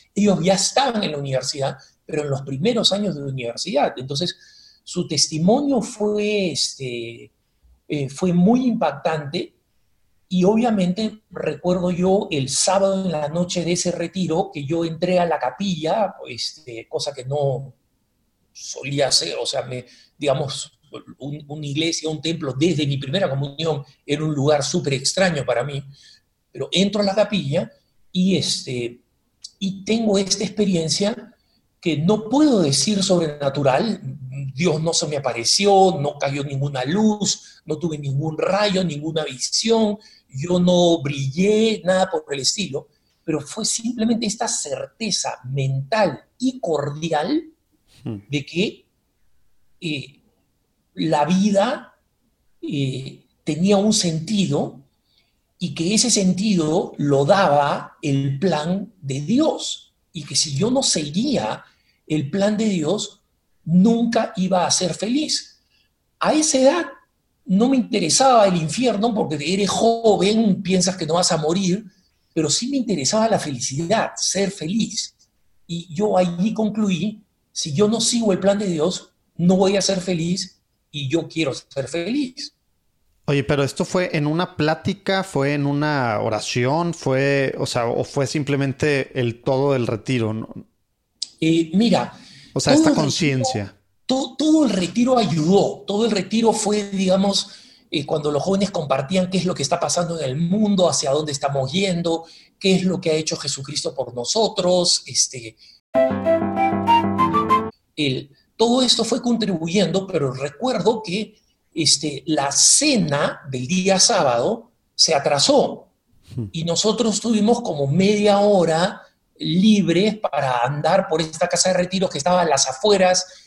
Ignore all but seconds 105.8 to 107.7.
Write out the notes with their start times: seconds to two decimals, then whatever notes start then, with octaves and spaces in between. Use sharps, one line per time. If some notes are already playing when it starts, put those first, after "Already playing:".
105.95 C4 E5
106.10 G2
106.26 E4 E5
106.41 G2
106.57 E4 G5
106.72 G2
106.88 E4 A#5
107.04 G2
107.19 E2 C6
107.34 A3 D6
107.49 A3 C6